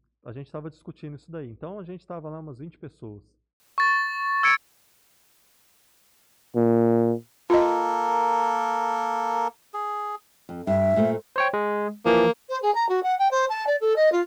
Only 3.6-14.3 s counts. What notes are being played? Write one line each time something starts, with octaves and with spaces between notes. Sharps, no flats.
C#6 A6
E6 G#6 C#7 D7
A#2
A#3 F4 A4 A#4 D#5
G#4
F2
G2 E5
A#2 A3 C5
C5 C#5 G5
G#3
E3 F3 A#3
C5
G#4
A#5
F#4
F#5
G5
C5
A5
D5
A4
D#5
F4